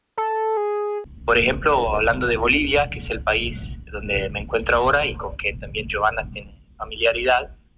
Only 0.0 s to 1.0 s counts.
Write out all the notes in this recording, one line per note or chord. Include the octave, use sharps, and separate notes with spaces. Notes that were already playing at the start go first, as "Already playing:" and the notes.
A4
G#4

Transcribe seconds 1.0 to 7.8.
Por ejemplo, hablando de Bolivia, que es el país donde me encuentro ahora y con que también Giovanna tiene familiaridad,